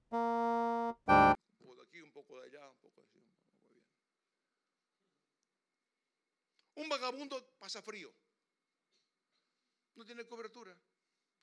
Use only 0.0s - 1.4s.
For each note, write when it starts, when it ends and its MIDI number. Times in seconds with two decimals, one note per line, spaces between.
0.13 0.90 58
1.09 1.32 38
1.09 1.32 44
1.09 1.32 55
1.09 1.32 62
1.09 1.32 79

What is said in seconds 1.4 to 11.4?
Un poco de aquí, un poco de allá, un poco de así. Un vagabundo pasa frío no tiene cobertura.